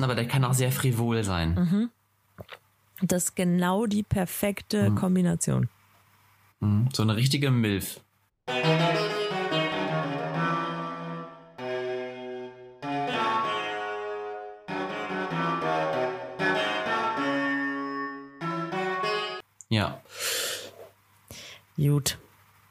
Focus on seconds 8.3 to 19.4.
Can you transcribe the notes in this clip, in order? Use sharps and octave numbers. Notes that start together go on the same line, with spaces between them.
B2 B3
D#3 D#4
E3 E4
G#3 G#4
G#3 G#4
F#3 F#4
D#3 D#4
F#2 F#3
D#2 D#3
C#3
D#2 D#3
E2 E3
B2
C#3
B3
A2 A3
G#2 G#3
F#2 F#3
G#2 G#3
F#2 F#3
E2 E3
D#2 D#3
B2
F#2 F#3
G#2 G#3
A2 A3
C#3 C#4
E3 E4
F#3 F#4
G#3 G#4